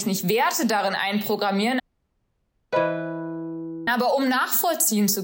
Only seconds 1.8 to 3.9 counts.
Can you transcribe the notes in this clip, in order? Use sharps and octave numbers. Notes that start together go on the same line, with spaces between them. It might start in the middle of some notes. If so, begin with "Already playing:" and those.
E3 B4 C5 D#5 B5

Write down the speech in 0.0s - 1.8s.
nicht Werte darin einprogrammieren,